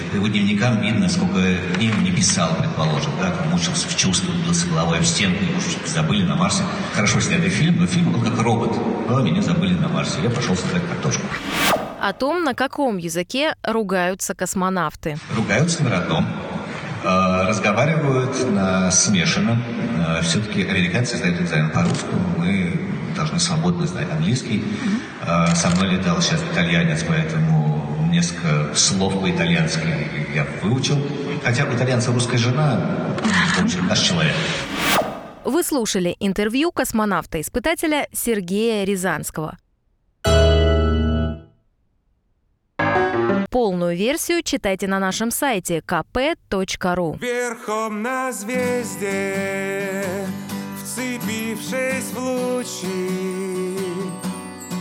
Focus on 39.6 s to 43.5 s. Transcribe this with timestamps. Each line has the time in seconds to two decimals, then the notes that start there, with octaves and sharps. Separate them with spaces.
40.24 D#2 A2 G#4 E5 F#6
42.79 G#1
42.95 F#4
43.13 A#2
43.29 G3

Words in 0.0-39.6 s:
По его дневникам видно, сколько дней он не писал, предположим, да, там мучился в чувствах, бился головой в стенку, его забыли на Марсе. Хорошо снятый фильм, но фильм, он как робот. Но меня забыли на Марсе. Я пошел собирать картошку. О том, на каком языке ругаются космонавты. Ругаются на родном, э, разговаривают на смешанном. Э, Все-таки американцы сдают экзамен по-русски, мы должны свободно знать английский. Э, Со мной летал сейчас итальянец, поэтому несколько слов по-итальянски я выучил. Хотя у итальянца русская жена, в общем, наш человек. Вы слушали интервью космонавта-испытателя Сергея Рязанского.